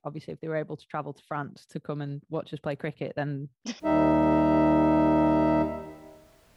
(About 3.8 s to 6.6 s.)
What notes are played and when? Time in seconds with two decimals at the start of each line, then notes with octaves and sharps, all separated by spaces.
3.84 D#2 G3 D#4 E5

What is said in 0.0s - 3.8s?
obviously, if they were able to travel to France to come and watch us play cricket, then